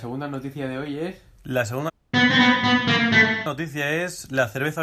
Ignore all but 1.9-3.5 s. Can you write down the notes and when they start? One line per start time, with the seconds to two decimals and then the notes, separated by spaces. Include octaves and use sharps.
2.14 B3
2.30 C4
2.39 B3
2.64 B3
2.88 A#3
3.12 A3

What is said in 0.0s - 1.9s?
segunda noticia de hoy es... La segunda